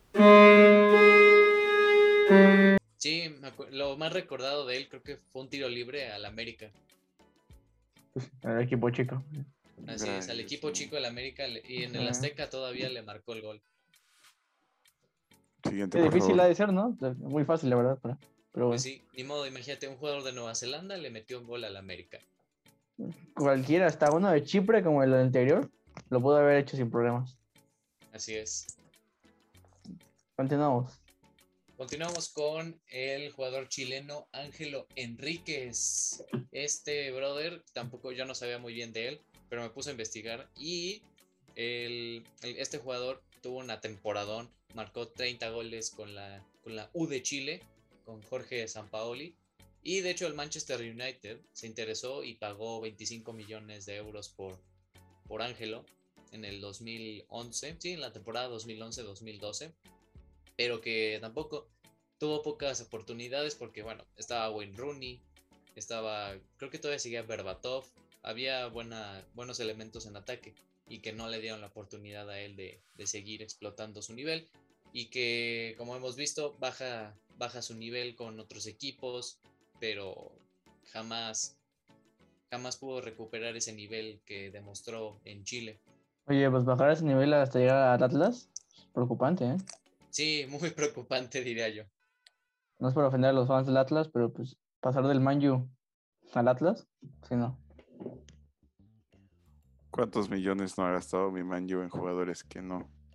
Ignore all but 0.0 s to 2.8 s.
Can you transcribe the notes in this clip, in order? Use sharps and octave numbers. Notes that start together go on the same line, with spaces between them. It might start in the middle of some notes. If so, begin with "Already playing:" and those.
G#3
G#4
G#4
G3